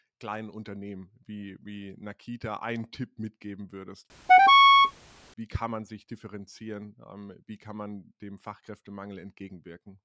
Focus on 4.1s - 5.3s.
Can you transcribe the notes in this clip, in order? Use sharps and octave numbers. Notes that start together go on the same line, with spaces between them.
F#5
G5
C#6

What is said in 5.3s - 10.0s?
Wie kann man sich differenzieren? Ähm, wie kann man dem Fachkräftemangel entgegenwirken?